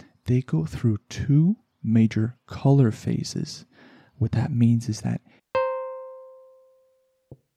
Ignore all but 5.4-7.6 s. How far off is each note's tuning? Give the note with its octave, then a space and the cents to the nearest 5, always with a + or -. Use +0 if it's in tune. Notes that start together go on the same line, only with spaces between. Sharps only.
C5 -5 A#5 +0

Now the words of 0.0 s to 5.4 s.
they go through two major color phases. What that means is that